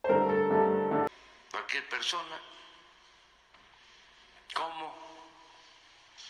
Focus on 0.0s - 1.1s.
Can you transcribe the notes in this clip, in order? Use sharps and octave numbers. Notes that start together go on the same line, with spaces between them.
C5
G2 D3 A3 A#4
A4
G2 D3 A3
D3 A3